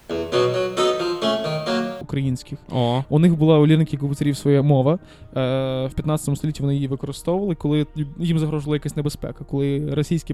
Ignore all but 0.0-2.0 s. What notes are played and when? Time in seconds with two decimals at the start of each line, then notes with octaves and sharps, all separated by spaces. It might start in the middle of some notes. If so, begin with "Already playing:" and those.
0.10 E2
0.32 B2 F#3 B3
0.54 F#3
0.77 B3 D#4 F#4 A4
1.00 F3
1.22 A3 C#4
1.44 D#3
1.66 F#3 A#3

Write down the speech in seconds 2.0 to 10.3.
українських. О, У них була у лірників і кобзарів своя мова. Е, в 15 столітті вони її використовували, коли їм загрожувала якась небезпека. Коли російські